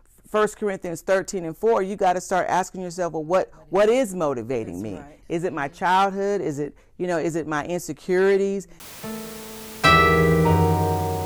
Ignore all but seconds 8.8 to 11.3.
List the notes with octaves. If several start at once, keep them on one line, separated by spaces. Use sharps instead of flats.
A3
G#1 E2 E3 G4 E5 G5
F#2 D#5 A#5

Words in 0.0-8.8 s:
1 Corinthians 13 and 4, you got to start asking yourself, well, what what is motivating me? Is it my childhood? Is it you know? Is it my insecurities?